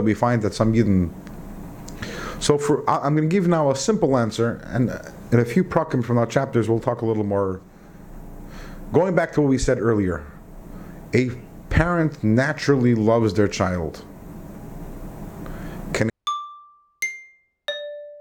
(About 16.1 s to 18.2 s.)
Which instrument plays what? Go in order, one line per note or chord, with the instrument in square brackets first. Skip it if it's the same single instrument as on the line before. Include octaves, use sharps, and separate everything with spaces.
[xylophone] D6
C7
D5